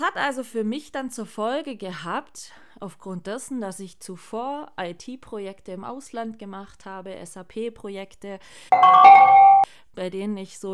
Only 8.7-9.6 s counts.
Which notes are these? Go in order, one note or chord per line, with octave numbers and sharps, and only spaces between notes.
F#5
C#6
D6
G5
G5